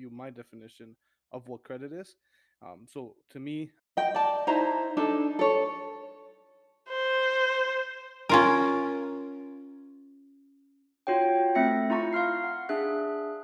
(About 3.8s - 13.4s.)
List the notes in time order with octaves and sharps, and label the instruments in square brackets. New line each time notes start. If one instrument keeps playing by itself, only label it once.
[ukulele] D#5 G5
D5 A5
D#4 E4 C5 A#5
D4 D#4 A4
A4 C#5
[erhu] C5
[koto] C#4 F4 A#4
[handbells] F4 F#4 C#5 G5
A3 C4 E5 A#6 C#7
E4 F4 A#5 C#6
F5 C6 F6 C7
F#5
D4 G#4 E5 F#6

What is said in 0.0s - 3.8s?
you my definition of what credit is. Um, so, to me,